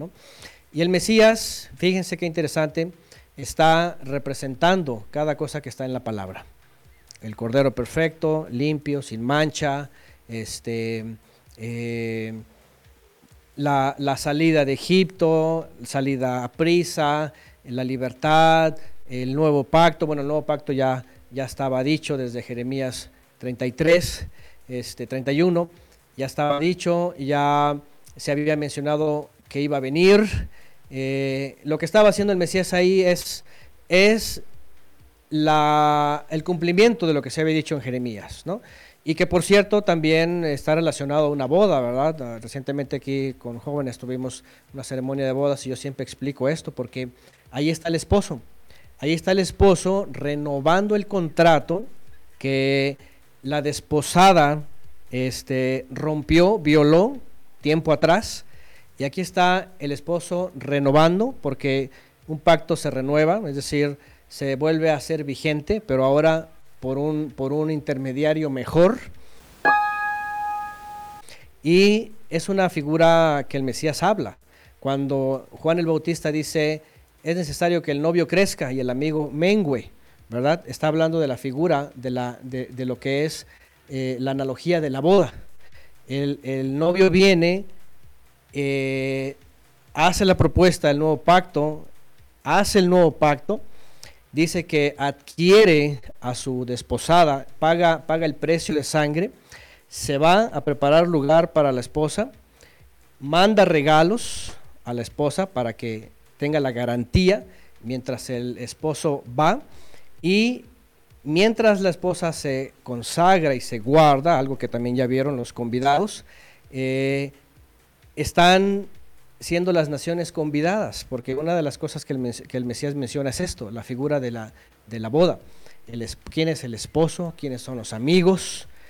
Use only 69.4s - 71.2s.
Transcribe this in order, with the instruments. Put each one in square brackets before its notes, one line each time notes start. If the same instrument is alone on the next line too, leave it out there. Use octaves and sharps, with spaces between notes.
[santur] G#5 D#6